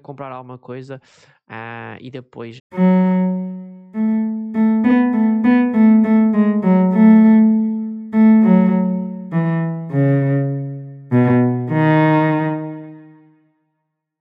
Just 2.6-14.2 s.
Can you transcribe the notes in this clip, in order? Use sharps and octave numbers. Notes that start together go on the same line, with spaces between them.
F#3
A3
A3
B3
A3
B3
A3
A3
G#3
F#3
A3
A3
F#3
E3
C#3
B2
D#3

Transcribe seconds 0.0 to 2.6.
comprar alguma coisa uh, e depois